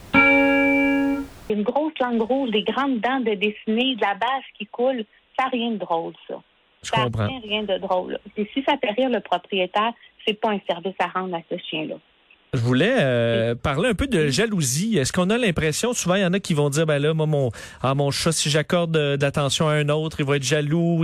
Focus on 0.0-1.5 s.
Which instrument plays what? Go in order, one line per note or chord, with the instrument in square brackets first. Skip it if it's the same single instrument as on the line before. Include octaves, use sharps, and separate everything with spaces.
[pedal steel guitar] C#4 A#4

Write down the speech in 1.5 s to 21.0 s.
a une grosse langue rouge, des grandes dents de dessinées, de la base qui coule, ça n'a rien de drôle, ça. Je ça n'a rien, de drôle. Et si ça fait rire le propriétaire, c'est pas un service à rendre à ce chien-là. Je voulais euh, parler un peu de jalousie. Est-ce qu'on a l'impression, souvent, il y en a qui vont dire, ben là, moi, mon, à mon chat, si j'accorde de, l'attention à un autre, il va être jaloux.